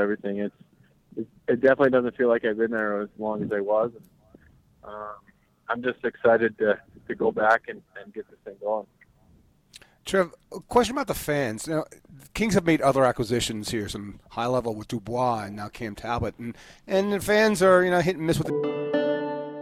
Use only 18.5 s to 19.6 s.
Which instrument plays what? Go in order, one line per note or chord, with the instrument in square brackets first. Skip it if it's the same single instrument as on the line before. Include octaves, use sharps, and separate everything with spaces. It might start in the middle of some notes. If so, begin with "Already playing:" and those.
Already playing: [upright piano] D3 [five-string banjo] B4
[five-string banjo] D4
D4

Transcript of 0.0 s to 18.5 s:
everything. It's it, it definitely doesn't feel like I've been there as long as I was. um, I'm just excited to to go back and, and get this thing going. Trev, a question about the fans. Now, Kings have made other acquisitions here, some high level with Dubois and now Cam Talbot, and and the fans are you know hit and miss with